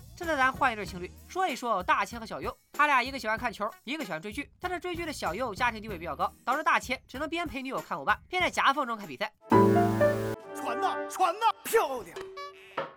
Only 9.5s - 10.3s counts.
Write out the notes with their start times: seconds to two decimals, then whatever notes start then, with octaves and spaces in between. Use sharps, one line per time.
9.51 A2 G3 B5
9.76 F5
10.01 D5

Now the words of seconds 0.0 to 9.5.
这次咱换一对情侣，说一说大千和小优。他俩一个喜欢看球，一个喜欢追剧。但是追剧的小优家庭地位比较高，导致大千只能边陪女友看欧巴，边在夹缝中看比赛。